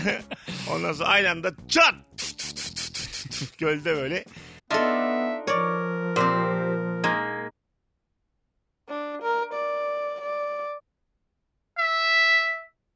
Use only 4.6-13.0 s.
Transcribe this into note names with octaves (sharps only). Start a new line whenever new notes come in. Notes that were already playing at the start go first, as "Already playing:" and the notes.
B3 D4 D#4 F4 A4 E5
F3 A#4 C#5 D5
A#2 C4 G4 C5
G#3 A#3 D#4
D4
A#4
D5
D5
E5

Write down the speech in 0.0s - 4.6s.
Ondan sonra aynı anda çat. Gölde böyle